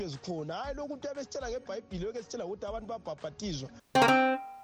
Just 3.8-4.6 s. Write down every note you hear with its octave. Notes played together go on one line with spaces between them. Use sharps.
C4
A#3
C4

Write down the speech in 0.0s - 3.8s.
ezikhona. Hayi lokhu abesitshela ngebhayibhili yoke sitshela ukuthi abantu babhabhathizwa